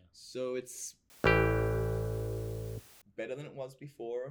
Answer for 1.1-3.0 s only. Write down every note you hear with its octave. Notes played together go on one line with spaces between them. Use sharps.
A1 E3 G4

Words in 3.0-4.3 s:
better than it was before.